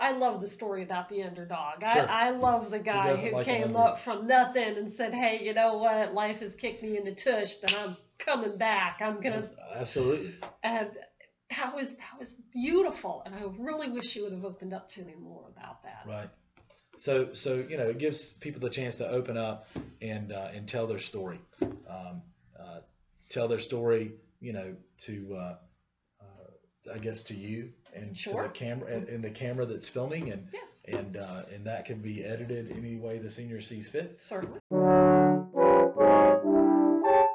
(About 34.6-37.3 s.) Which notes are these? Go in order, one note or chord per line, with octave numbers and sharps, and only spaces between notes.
D3 F#3
F3 G3 C#4 B4
G#2 C3 F#3 D#4 G#4 C#5
G3 D4 E4
G4 G#4 C#5 G5 A5